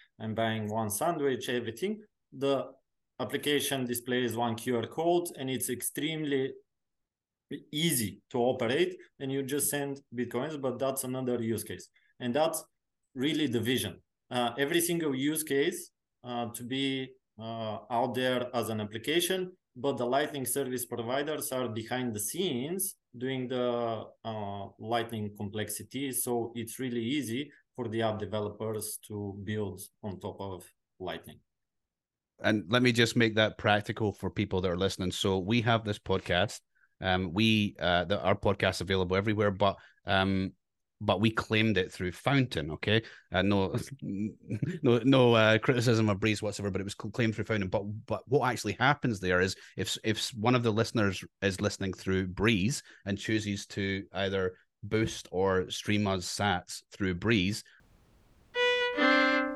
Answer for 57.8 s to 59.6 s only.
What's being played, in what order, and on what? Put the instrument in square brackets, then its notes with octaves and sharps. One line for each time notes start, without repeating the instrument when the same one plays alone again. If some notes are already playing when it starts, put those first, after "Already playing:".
[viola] B4
C4 D4